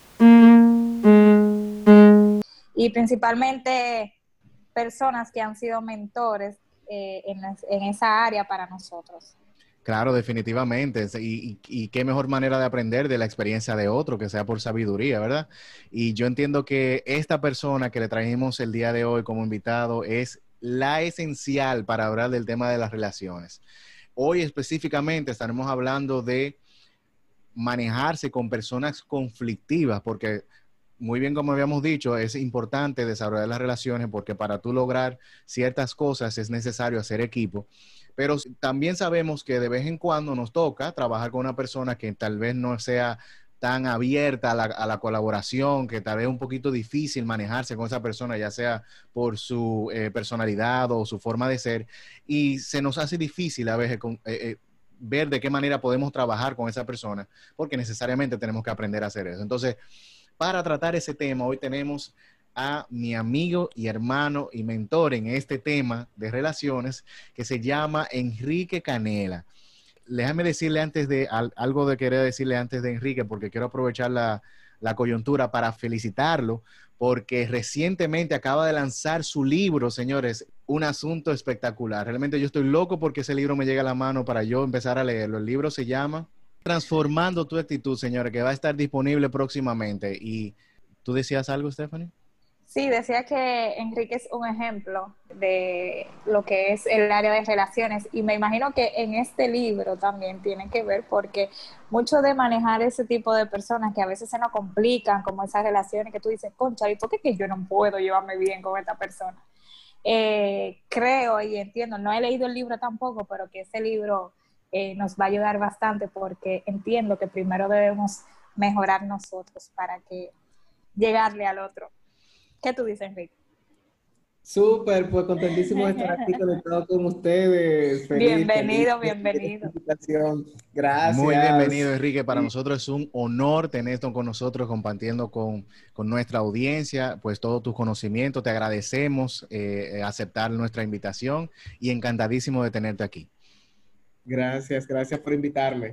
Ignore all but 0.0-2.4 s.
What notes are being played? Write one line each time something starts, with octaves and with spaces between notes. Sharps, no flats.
A#3
G#3
G#3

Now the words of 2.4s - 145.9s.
Y principalmente personas que han sido mentores eh, en, esa área para nosotros. Claro, definitivamente. Y, y, qué mejor manera de aprender de la experiencia de otro, que sea por sabiduría, ¿verdad? Y yo entiendo que esta persona que le trajimos el día de hoy como invitado es la esencial para hablar del tema de las relaciones. Hoy específicamente estaremos hablando de manejarse con personas conflictivas, porque muy bien como habíamos dicho, es importante desarrollar las relaciones porque para tú lograr ciertas cosas es necesario hacer equipo. Pero también sabemos que de vez en cuando nos toca trabajar con una persona que tal vez no sea tan abierta a la, colaboración, que tal vez es un poquito difícil manejarse con esa persona, ya sea por su eh, personalidad o su forma de ser, y se nos hace difícil a veces eh, eh, ver de qué manera podemos trabajar con esa persona, porque necesariamente tenemos que aprender a hacer eso. Entonces, para tratar ese tema, hoy tenemos a mi amigo y hermano y mentor en este tema de relaciones, que se llama Enrique Canela déjame decirle antes de algo de querer decirle antes de Enrique, porque quiero aprovechar la, coyuntura para felicitarlo, porque recientemente acaba de lanzar su libro, señores, un asunto espectacular. Realmente yo estoy loco porque ese libro me llega a la mano para yo empezar a leerlo. El libro se llama Transformando tu actitud, señores, que va a estar disponible próximamente. ¿Y tú decías algo, Stephanie? Sí, decía que Enrique es un ejemplo de lo que es el área de relaciones y me imagino que en este libro también tiene que ver porque mucho de manejar ese tipo de personas que a veces se nos complican como esas relaciones que tú dices, concha, ¿y por qué que yo no puedo llevarme bien con esta persona? Eh, creo y entiendo, no he leído el libro tampoco, pero que ese libro eh, nos va a ayudar bastante porque entiendo que primero debemos mejorar nosotros para que llegarle al otro. ¿Qué tú dices, Enrique? Súper, pues contentísimo de estar aquí conectado con ustedes. bienvenido, bienvenido. Gracias. Muy bienvenido, Enrique. Para nosotros es un honor tenerte con nosotros, compartiendo con, nuestra audiencia, pues todos tus conocimientos. Te agradecemos eh, aceptar nuestra invitación y encantadísimo de tenerte aquí. Gracias, gracias por invitarme.